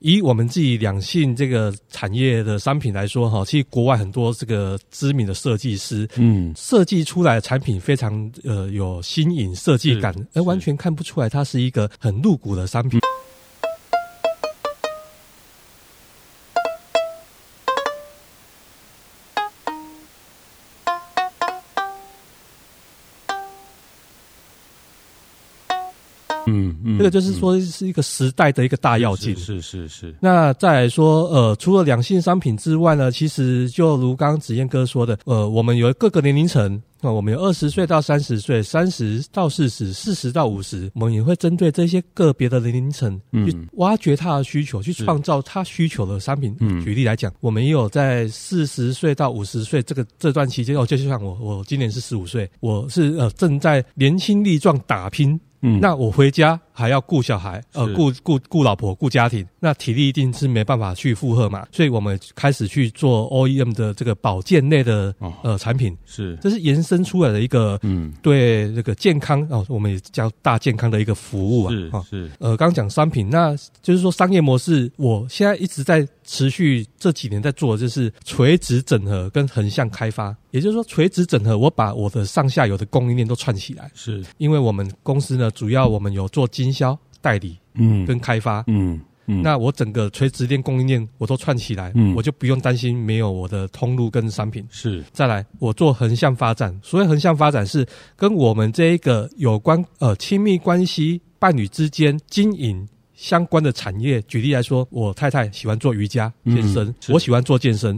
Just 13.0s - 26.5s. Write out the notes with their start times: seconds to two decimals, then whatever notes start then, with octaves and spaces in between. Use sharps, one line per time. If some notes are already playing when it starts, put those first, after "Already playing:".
13.03 C5
13.63 E5
13.93 F5
14.24 E5
14.44 D#5
14.65 D5
14.84 D#5
16.56 F5
16.65 E5
16.95 E5
17.68 C5
17.77 C#5
17.86 D5
19.37 G#4
19.67 D#4
20.87 F4
21.17 F#4
21.41 F4
21.48 F#4
21.77 G4
23.29 G4
25.70 F#4
26.30 D#4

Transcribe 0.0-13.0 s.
以我们自己两性这个产业的商品来说，哈，其实国外很多这个知名的设计师，嗯，设计出来的产品非常呃有新颖设计感，而完全看不出来它是一个很露骨的商品。